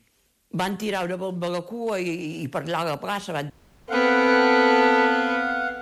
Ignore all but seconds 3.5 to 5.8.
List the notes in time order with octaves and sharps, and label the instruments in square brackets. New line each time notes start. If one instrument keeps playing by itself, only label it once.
[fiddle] B3 C4 [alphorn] A4 [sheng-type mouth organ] F5 F#5